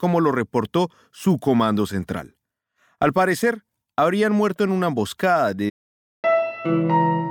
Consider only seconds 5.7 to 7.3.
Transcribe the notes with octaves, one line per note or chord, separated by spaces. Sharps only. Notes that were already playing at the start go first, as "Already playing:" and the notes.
E5
C#2 E3
A#5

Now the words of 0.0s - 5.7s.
como lo reportó su comando central. Al parecer, habrían muerto en una emboscada de